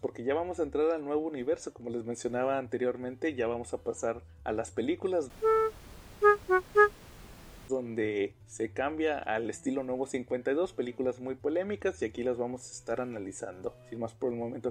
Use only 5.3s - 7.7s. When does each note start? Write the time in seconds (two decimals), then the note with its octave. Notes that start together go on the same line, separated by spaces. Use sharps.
5.42 A4
6.22 G#4
6.49 F#4
6.75 G#4